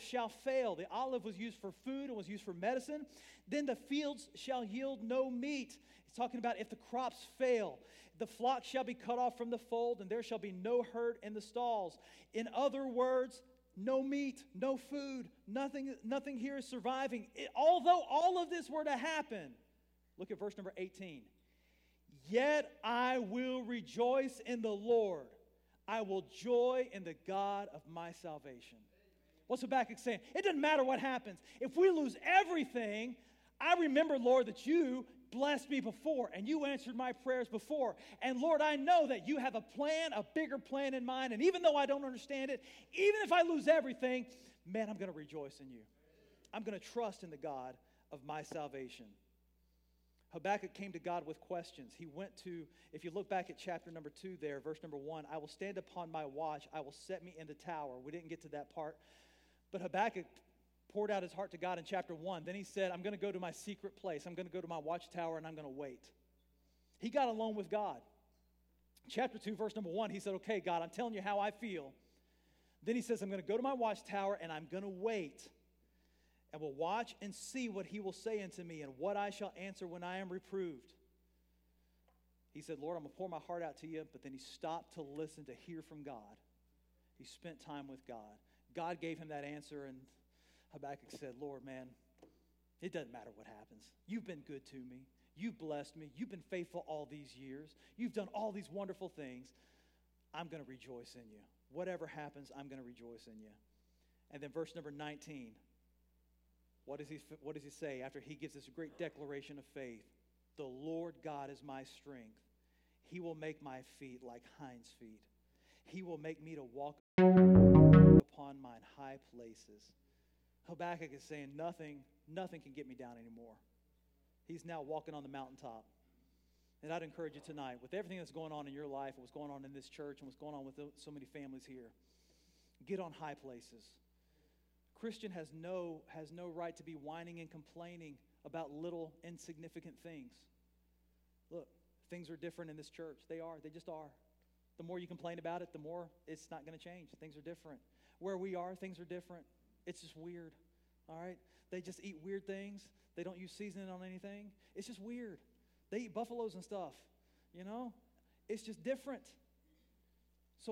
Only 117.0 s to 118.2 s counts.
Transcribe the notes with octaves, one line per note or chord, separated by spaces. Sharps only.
F#3
F#2
G#1
D#3
F#3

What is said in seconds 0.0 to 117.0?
shall fail. The olive was used for food and was used for medicine. Then the fields shall yield no meat. He's talking about if the crops fail. The flock shall be cut off from the fold, and there shall be no herd in the stalls. In other words, no meat, no food, nothing, nothing here is surviving. It, although all of this were to happen, look at verse number 18. Yet I will rejoice in the Lord. I will joy in the God of my salvation. What's Habakkuk saying? It doesn't matter what happens. If we lose everything, I remember, Lord, that you blessed me before and you answered my prayers before. And Lord, I know that you have a plan, a bigger plan in mind. And even though I don't understand it, even if I lose everything, man, I'm going to rejoice in you. I'm going to trust in the God of my salvation. Habakkuk came to God with questions. He went to, if you look back at chapter number two there, verse number one, I will stand upon my watch, I will set me in the tower. We didn't get to that part. But Habakkuk poured out his heart to God in chapter one. Then he said, I'm going to go to my secret place, I'm going to go to my watchtower, and I'm going to wait. He got alone with God. Chapter 2, verse number 1, he said, Okay, God, I'm telling you how I feel. Then he says, I'm going to go to my watchtower and I'm going to wait and will watch and see what he will say unto me and what I shall answer when I am reproved. He said, Lord, I'm going to pour my heart out to you. But then he stopped to listen to hear from God. He spent time with God. God gave him that answer, and Habakkuk said, Lord, man, it doesn't matter what happens. You've been good to me. You've blessed me. You've been faithful all these years. You've done all these wonderful things. I'm going to rejoice in you. Whatever happens, I'm going to rejoice in you. And then verse number 19 what does, he, what does he say after he gives this great declaration of faith? The Lord God is my strength. He will make my feet like hinds' feet. He will make me to walk